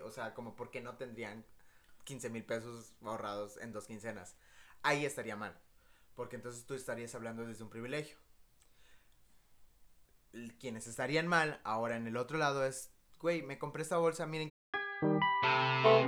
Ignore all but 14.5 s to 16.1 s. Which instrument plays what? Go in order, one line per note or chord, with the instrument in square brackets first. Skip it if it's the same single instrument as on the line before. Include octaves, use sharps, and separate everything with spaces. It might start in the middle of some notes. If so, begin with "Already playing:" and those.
[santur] G4 [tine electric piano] G#6
[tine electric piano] D#3 G3
B5
[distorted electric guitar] C3 [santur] A3
[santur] G#3 B3 C6 [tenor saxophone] A3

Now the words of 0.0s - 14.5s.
O sea, como porque no tendrían 15 mil pesos ahorrados en dos quincenas. Ahí estaría mal. Porque entonces tú estarías hablando desde un privilegio. Quienes estarían mal ahora en el otro lado es, güey, me compré esta bolsa, miren